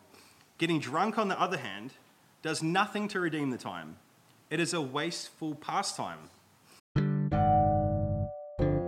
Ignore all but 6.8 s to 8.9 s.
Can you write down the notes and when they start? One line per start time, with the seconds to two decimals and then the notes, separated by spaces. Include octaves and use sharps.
6.96 D3 D#3 G3
7.32 F#1 G#2 D#3 D5 F#5
8.59 G1 F2 D3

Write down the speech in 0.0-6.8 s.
Getting drunk, on the other hand, does nothing to redeem the time. It is a wasteful pastime.